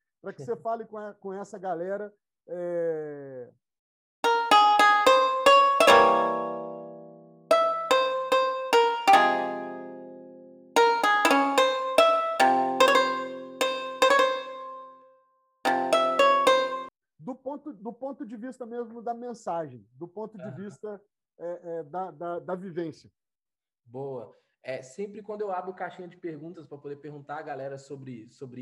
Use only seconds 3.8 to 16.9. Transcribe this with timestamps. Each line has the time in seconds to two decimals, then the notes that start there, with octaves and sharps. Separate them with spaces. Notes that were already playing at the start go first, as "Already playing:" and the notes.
4.24 A#4
4.51 G#4
4.79 G#4
5.07 C5
5.46 C#5
5.80 E5
5.87 E3 G3 A#3 C#5
7.51 E5
7.91 C5
8.32 C5
8.73 A#4
9.07 G4
9.13 C3 F3 G#3 G#4
10.76 A#4
11.03 G#4
11.25 E4
11.31 C#4
11.58 C5
11.98 E5
12.40 C3 F3
12.80 C5
12.88 C#5
12.95 C5
13.61 C5
14.02 C5
14.10 C#5
14.19 C5
15.65 C3 F3
15.93 E5
16.19 C#5
16.47 C5